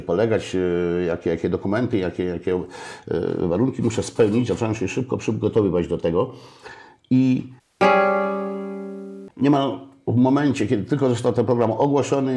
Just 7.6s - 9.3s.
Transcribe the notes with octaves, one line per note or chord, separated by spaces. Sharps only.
G3 C#4 G#4